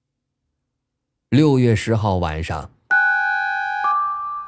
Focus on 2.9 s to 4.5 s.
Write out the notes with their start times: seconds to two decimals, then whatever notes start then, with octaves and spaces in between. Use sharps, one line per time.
2.91 G5 G#5 F#6
3.84 D6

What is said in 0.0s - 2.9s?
六月十号晚上